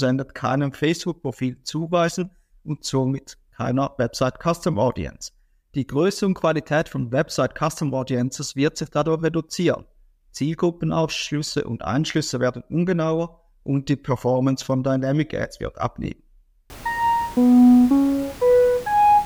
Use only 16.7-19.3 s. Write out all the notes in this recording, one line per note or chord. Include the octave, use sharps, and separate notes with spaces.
A#5
B3
C#4
B4
G#5